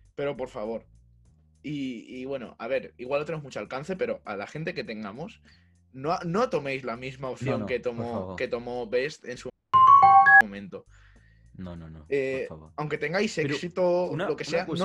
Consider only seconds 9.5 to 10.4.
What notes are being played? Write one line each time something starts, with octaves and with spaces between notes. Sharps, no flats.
C6
C#6
G5
G#6